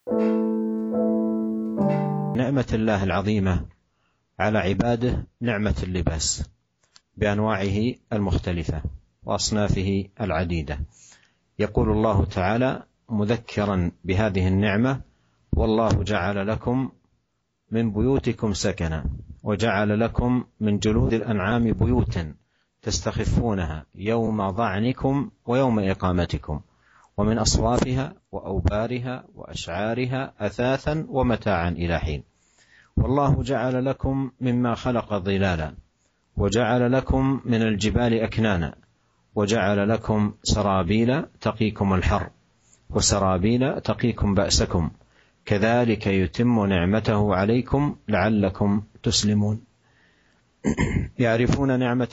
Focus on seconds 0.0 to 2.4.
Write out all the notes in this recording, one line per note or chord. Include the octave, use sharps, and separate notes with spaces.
A3 E4 B4
A3 E4 B4
D3 G3 D4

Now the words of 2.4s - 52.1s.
نعمة الله العظيمة على عباده نعمة اللباس بأنواعه المختلفة وأصنافه العديدة. يقول الله تعالى مذكرا بهذه النعمة والله جعل لكم من بيوتكم سكنا وجعل لكم من جلود الأنعام بيوتا تستخفونها يوم ظعنكم ويوم إقامتكم ومن أصوافها وأوبارها وأشعارها أثاثا ومتاعا إلى حين. والله جعل لكم مما خلق ظلالا وجعل لكم من الجبال أكنانا وجعل لكم سرابيل تقيكم الحر وسرابيل تقيكم بأسكم. كذلك يتم نعمته عليكم لعلكم تسلمون. يعرفون نعمة